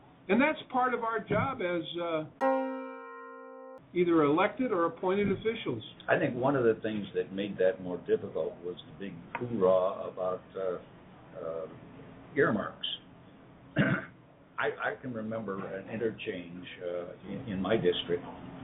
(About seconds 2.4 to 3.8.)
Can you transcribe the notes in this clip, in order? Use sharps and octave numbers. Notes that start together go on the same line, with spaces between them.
C4 A#4